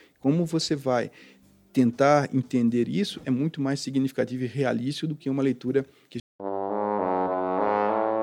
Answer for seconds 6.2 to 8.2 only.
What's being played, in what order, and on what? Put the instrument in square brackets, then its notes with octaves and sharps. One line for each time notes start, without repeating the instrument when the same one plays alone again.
[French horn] G2
G#2
F#2
F#2
G#2
A2